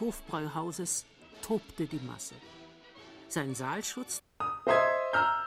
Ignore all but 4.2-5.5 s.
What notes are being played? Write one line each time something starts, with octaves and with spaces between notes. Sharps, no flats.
D#6
C5 D#5 E5 C6 D#6 G#6
A#5 E6 F6 G6